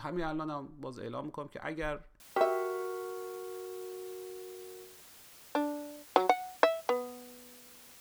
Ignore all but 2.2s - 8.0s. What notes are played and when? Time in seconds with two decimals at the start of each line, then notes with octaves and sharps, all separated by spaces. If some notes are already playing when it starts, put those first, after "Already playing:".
2.36 F#4 G4 A#4 E5 F#5
5.55 D4
6.16 F#3
6.29 F#5
6.63 E5
6.89 B3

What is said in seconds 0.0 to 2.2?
همین الان هم باز اعلام می‌کنم که اگر